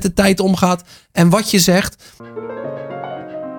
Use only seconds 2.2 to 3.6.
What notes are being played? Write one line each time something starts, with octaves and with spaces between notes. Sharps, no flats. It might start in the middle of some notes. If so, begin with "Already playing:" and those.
Already playing: A#2
A#3 A4
A#4
C5
C#5
C#3 D#5
C#5
F#3 F5
F#5
D#5
D#4 F5
D#5
C4